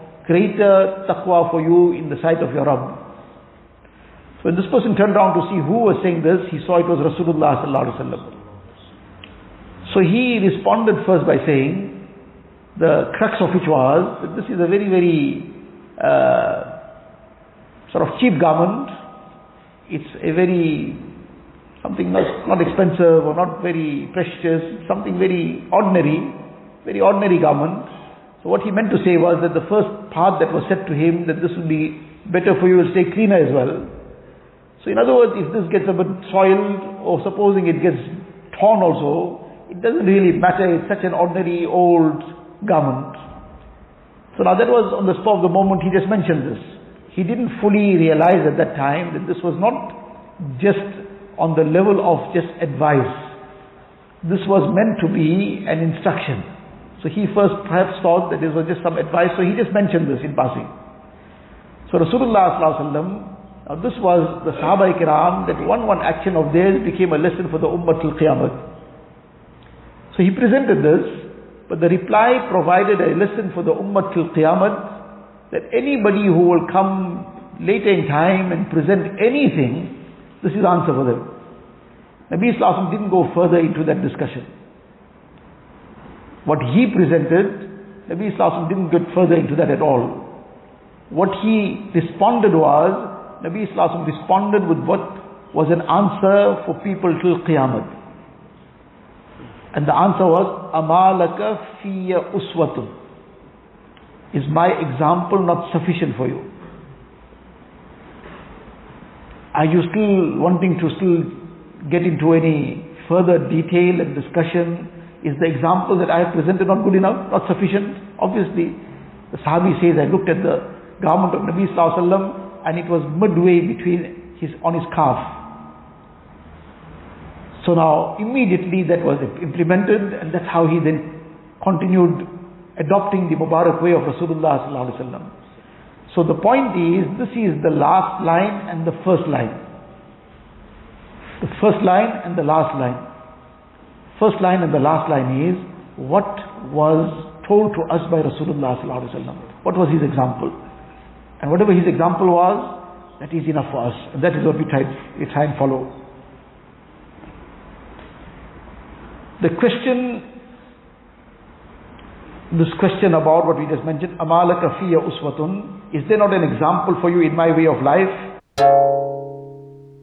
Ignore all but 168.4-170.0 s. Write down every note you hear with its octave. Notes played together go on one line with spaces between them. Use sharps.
C#3 C#4 D#4 F4 A4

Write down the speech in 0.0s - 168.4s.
greater taqwa for you in the sight of your Rabb. When this person turned around to see who was saying this, he saw it was Rasulullah So he responded first by saying, the crux of which was that this is a very, very uh, sort of cheap garment. It's a very something not, not expensive or not very precious, something very ordinary, very ordinary garment. So what he meant to say was that the first part that was said to him that this will be better for you will stay cleaner as well. So in other words, if this gets a bit soiled or supposing it gets torn also, it doesn't really matter. It's such an ordinary old garment. So now that was on the spur of the moment he just mentioned this. He didn't fully realize at that time that this was not just on the level of just advice. This was meant to be an instruction. So he first perhaps thought that this was just some advice, so he just mentioned this in passing. So Rasulullah now this was the Sahaba Ikram that one one action of theirs became a lesson for the Ummah till Qiyamah. So he presented this, but the reply provided a lesson for the Ummah till Qiyamah that anybody who will come later in time and present anything, this is answer for them. Nabi Islam didn't go further into that discussion. What he presented, Nabi Islam didn't get further into that at all. What he responded was Nabi Islam responded with what was an answer for people till Qiyamah. And the answer was, Amalaka fiya uswatun. Is my example not sufficient for you? Are you still wanting to still get into any further detail and discussion? Is the example that I have presented not good enough? Not sufficient? Obviously, the Sahabi says, I looked at the garment of Nabi Sallallahu Alaihi Wasallam and it was midway between his on his calf. So now immediately that was implemented and that's how he then continued adopting the Mubarak way of Rasulullah So the point is, this is the last line and the first line. The first line and the last line. First line and the last line is, what was told to us by Rasulullah What was his example? And whatever his example was, that is enough for us. And that is what we try, we try and follow. The question, this question about what we just mentioned, Amalaka fiya uswatun, is there not an example for you in my way of life?